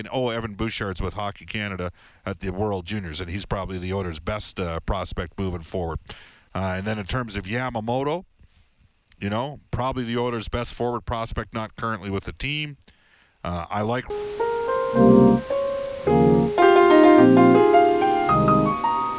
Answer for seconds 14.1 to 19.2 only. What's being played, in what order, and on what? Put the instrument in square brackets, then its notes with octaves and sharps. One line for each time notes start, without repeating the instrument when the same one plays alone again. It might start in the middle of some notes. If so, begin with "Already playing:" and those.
Already playing: [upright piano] G#4
A#4
C5
[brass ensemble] C#2 C3 G3 A#3 [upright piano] C5
[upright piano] C#5
[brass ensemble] D#2 C#3 F3 A#3 [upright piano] G#4
[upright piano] F4
G4
F4
D#4
F4
[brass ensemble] A#2 F3 C4 [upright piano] G4
[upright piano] F4
G#4
F5
G5
[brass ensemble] C2 C3 D#3 G#3 D#4 [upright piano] D#6
[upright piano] D#6
C#6
A#5